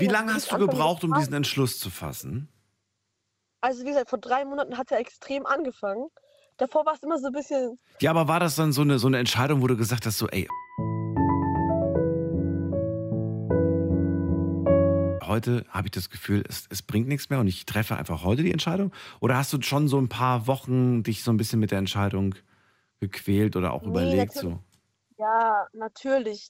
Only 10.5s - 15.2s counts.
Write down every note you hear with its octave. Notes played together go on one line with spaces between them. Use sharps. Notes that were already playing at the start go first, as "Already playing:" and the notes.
Already playing: B5
A2 E3
F#2 C#3 E3 A5
B5
A5
F#2 C#3 E3 A5
E5
C#5
F#2 C#3 E3 B4
F#2 C#3 E3
A2 E3 C#5
A2 E3
F#2 E3 B4
F#2 E3
F#2 E3
F#2 E3 C#5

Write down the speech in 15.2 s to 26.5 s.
heute habe ich das Gefühl, es, es bringt nichts mehr und ich treffe einfach heute die Entscheidung? Oder hast du schon so ein paar Wochen dich so ein bisschen mit der Entscheidung gequält oder auch Nee, überlegt? So? Ja, natürlich,